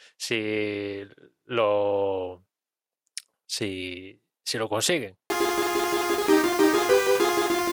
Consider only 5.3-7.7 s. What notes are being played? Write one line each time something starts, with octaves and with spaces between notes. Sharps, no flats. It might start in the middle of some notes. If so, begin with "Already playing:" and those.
Already playing: F4 G#4
G#4
D#4 G4
F4
D#4 G4
F4 G#4
G4 B4
F4 G#4
F4